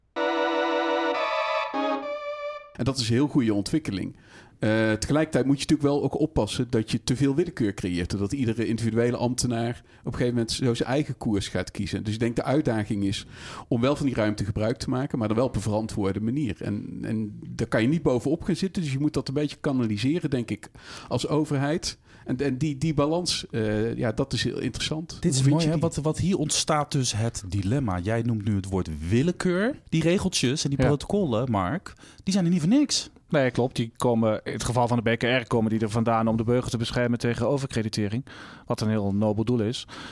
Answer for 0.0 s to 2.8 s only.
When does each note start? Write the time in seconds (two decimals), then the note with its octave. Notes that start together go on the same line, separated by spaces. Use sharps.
0.16 D4 E4 B4 F#5 A#5
1.14 C#5 D#5 E5 A5 B5 D6
1.74 C#4 D#4 G#4
2.02 D5